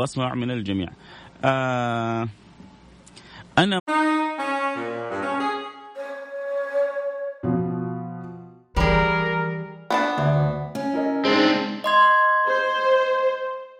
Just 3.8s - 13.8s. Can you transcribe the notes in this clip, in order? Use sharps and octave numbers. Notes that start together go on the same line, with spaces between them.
D#4
C#4
A#2
G2
C#4
G#4
C#5
B2 F3
E3 G3 G#4 A#4
B3 D4 A5
D2
C#4
E4 A#4 D#5
G#3 C4 D4 D#4 C5
D#5 C6 G#6
C5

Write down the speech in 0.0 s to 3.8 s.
أسمع من الجميع. آه أنا